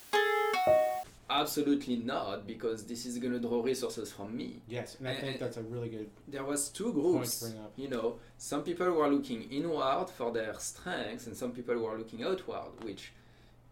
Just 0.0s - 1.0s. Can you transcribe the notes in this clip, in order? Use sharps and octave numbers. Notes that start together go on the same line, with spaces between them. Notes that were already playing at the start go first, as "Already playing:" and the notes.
G#4 A4
F#4
D#5